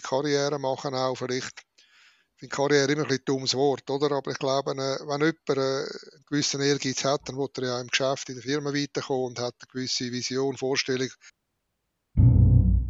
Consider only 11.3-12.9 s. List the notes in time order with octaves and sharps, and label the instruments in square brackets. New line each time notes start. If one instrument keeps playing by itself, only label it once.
[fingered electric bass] A#1 F#2 B2